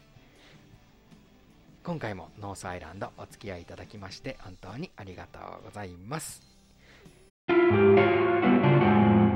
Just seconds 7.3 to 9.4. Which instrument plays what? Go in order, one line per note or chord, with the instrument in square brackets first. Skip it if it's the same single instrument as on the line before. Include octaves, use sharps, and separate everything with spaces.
[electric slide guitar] E4 F4
G#2 G4
F4 F#4 C#5 F5
G3 G#3 B3 E4 F#4
C#3 D4 F4
F2 A2 F3 G#3 C4 F#4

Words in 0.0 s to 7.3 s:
今回もノースアイランドお付き合いいただきまして本当にありがとうございます。